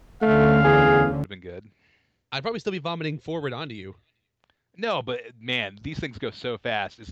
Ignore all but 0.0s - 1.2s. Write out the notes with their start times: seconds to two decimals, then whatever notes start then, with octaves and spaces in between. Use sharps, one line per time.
0.22 D2 D3 A3 C#4 F5
0.64 E2 G#4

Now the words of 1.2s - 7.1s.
have been good. I'd probably still be vomiting forward onto you. No, but man, these things go so fast. It's